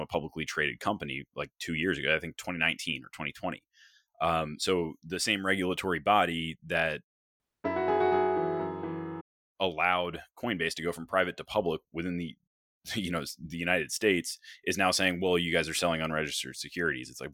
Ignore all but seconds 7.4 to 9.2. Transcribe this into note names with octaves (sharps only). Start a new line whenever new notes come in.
F#2 E4
F#4
F#2 G#4
F#4
F#2 G#4
E3
F#2
E3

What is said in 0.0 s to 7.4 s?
a publicly traded company like two years ago, I think 2019 or 2020. Um, so the same regulatory body that